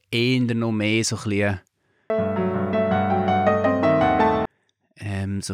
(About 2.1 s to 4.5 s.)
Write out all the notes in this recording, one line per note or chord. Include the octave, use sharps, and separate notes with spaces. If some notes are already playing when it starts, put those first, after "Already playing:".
Already playing: A3 E5
G2
F#3
G2
A3 E5
G2 F#5
F#3 G5
G2 F#5
A3 D#5
C4 D#5
D#3 E5
D#2 F#5
A3 A5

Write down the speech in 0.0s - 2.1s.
eher noch mehr so ein bisschen,